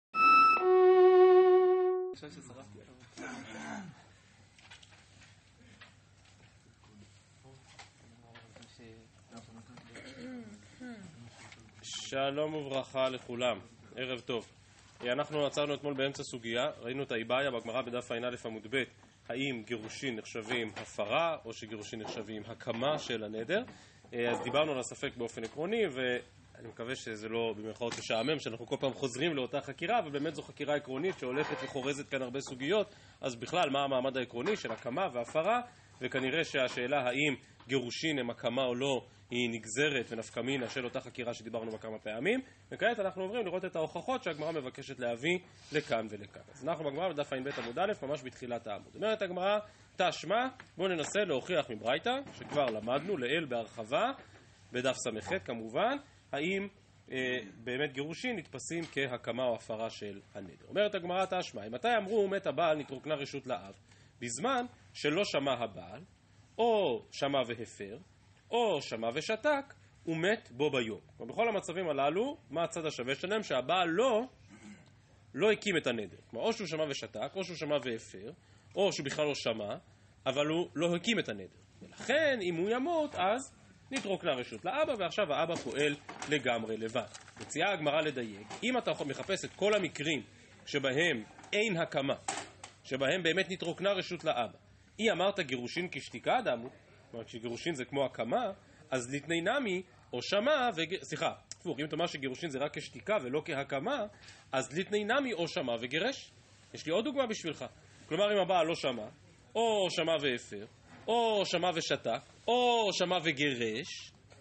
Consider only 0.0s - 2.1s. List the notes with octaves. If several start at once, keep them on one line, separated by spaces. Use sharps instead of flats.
E6
F#4